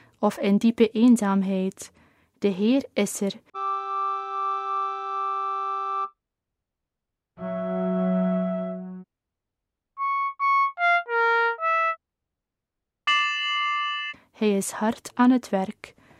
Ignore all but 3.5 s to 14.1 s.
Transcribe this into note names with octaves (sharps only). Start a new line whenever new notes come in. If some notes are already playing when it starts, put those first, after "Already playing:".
G4 D6 E6
F#3 E5
C#6
C#6
F5
A#4
E5
D6 A6 C7 E7 F#7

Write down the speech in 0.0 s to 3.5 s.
of in diepe eenzaamheid. De Heer is er,